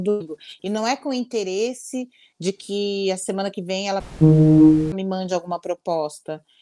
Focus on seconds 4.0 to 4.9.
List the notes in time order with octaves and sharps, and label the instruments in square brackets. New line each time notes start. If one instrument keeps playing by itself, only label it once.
[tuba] D#3